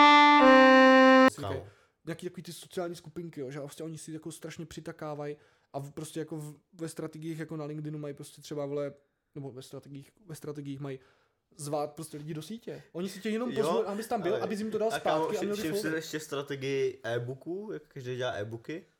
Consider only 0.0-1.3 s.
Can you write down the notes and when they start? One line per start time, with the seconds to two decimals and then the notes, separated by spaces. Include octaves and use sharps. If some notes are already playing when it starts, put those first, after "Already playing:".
Already playing: D4
0.43 C4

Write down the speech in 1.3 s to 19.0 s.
říkají, nějaký takový ty sociální skupinky, jo, že vlastně oni si jako strašně přitakávají a v, prostě jako v, ve strategiích jako na LinkedInu mají prostě třeba vole, nebo ve strategiích, ve strategiích mají zvát prostě lidi do sítě. Oni si tě jenom pozvou, abys tam byl, ale- abys jim to dal A kámo, zpátky a měl všim si ještě strategii e-booků, jak každý dělá e-booky.